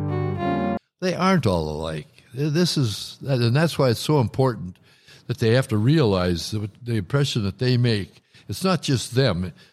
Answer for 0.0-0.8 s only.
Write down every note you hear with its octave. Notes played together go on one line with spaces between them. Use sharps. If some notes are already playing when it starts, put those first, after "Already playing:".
Already playing: G2 D3 G3
F#4
F2 D3 G3 A#3 C#4 F4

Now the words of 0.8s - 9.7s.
They aren't all alike. This is and that's why it's so important that they have to realize the impression that they make. It's not just them